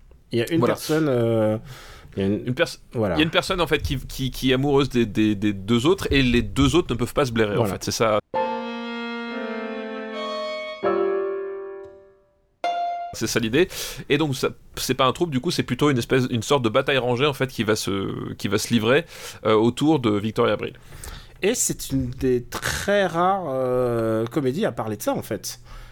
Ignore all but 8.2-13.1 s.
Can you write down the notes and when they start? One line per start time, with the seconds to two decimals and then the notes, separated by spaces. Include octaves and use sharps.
8.34 A#3 C5 A5
9.30 A3 C4
10.13 D#5 C#6
10.83 G3 F4 C#5 D5 E6
12.64 F5